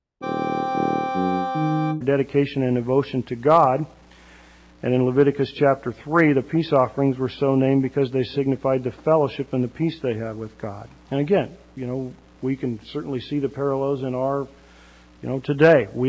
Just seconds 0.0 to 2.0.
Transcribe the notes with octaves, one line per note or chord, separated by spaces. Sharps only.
D#1 C4 G5 D6
D#1
F#2
D#3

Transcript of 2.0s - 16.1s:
dedication and devotion to God. And in Leviticus chapter 3, the peace offerings were so named because they signified the fellowship and the peace they had with God. And again, you know, we can certainly see the parallels in our, you know, today. We